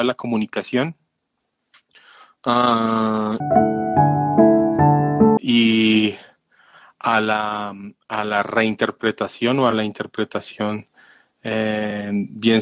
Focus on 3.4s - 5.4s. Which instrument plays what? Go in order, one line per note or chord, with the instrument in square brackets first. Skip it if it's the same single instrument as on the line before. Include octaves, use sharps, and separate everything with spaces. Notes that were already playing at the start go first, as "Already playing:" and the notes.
Already playing: [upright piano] D3 F#5
E5
A3 E4 F#5
D3 G#5
A3 E4
D3 A5
A3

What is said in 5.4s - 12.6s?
y a la, a la reinterpretación o a la interpretación, eh, bien